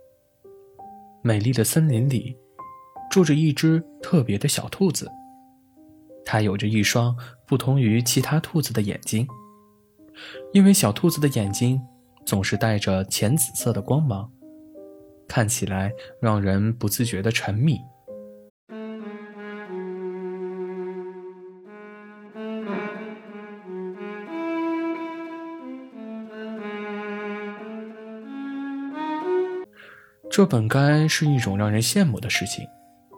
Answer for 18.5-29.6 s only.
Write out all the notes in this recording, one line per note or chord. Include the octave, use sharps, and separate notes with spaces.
A3
G#3
G#3
F#3
G#3
A3
G#3
A3
G#3
F#3
G#3
E4
E4
E4
C4
A3
A3
G#3
A3
A3
C#4
D#4
F#4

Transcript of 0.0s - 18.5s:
美丽的森林里，住着一只特别的小兔子，它有着一双不同于其他兔子的眼睛，因为小兔子的眼睛总是带着浅紫色的光芒，看起来让人不自觉的沉迷。